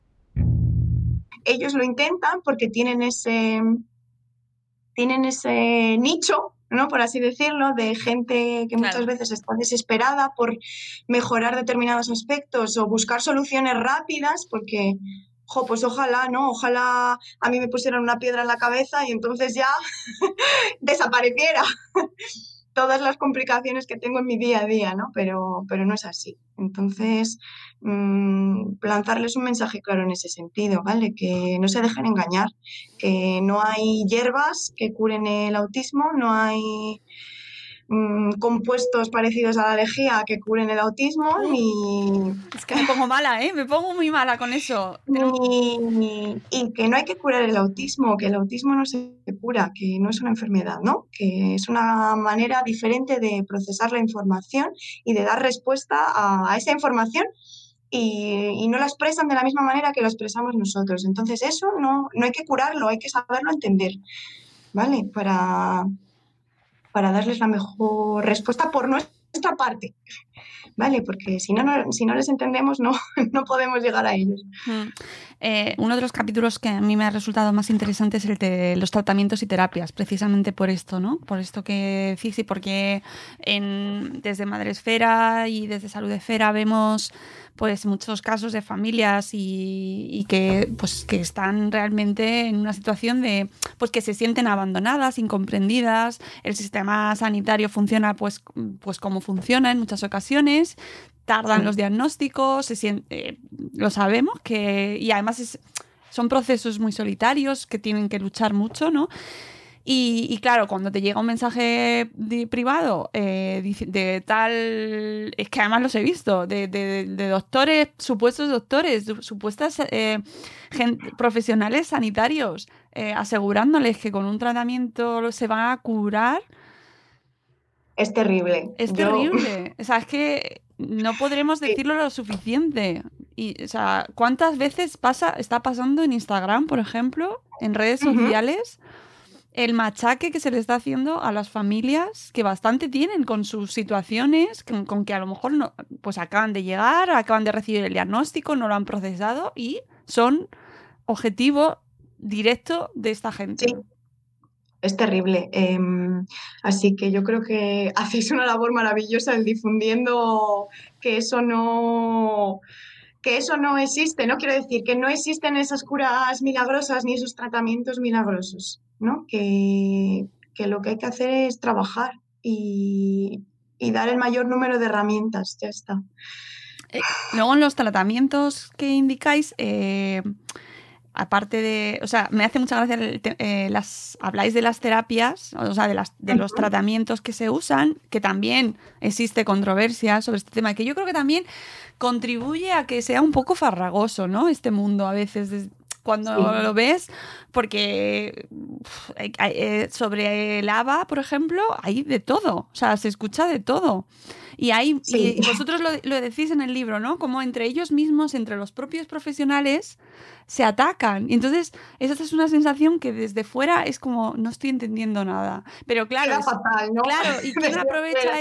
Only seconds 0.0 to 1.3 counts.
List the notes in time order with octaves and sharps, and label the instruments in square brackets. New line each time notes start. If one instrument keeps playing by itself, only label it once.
[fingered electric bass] B1 E2 A#2